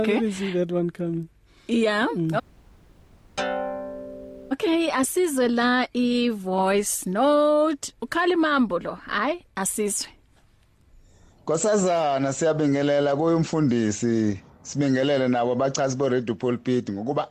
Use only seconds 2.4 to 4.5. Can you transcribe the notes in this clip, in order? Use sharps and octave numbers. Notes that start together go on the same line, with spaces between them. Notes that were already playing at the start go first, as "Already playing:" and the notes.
G3 C4 A4 C5 F#5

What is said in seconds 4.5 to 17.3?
okay asizwe la i voice note. Ukhali mambo lo hayi asizwe. Nkosazana siyabingelela kuyumfundisi sibingelele nabo abachazi bo Radio Pulpit ngokuba